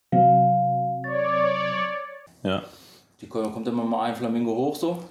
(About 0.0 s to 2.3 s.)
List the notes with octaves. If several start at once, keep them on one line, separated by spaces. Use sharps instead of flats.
C3 F#3 C4 F5
C#5 D5 A6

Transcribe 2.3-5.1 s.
Ja. Die ko- kommt immer mal ein Flamingo hoch so.